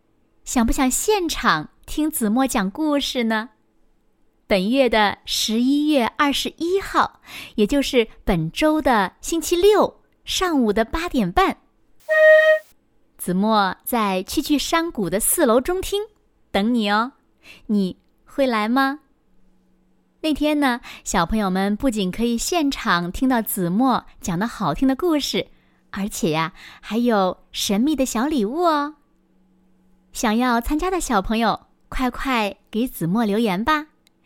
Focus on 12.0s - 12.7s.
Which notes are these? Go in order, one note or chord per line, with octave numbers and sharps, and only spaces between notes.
D#5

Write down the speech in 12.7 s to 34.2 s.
子墨在趣趣山谷的四楼中厅等你哦。你会来吗？那天呢，小朋友们不仅可以现场听到子墨讲的好听的故事，而且呀，还有神秘的小礼物哦。想要参加的小朋友，快快给子墨留言吧！